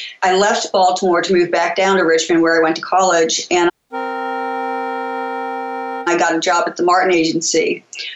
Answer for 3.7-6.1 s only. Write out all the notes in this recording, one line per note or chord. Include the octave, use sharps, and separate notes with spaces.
C4 A#4